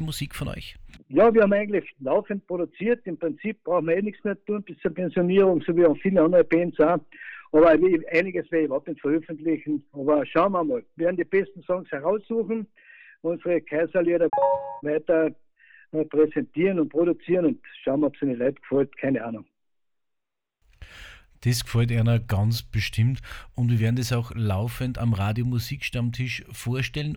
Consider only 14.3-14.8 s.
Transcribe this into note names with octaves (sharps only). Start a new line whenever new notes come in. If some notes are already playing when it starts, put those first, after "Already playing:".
C#5 G#5 A#5